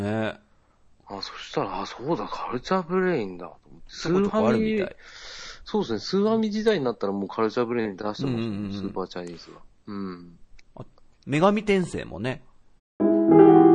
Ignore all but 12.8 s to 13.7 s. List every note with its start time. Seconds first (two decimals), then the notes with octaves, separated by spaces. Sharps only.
13.00 G#3 E4
13.28 E3 G#4
13.39 G4
13.47 F#4
13.56 F4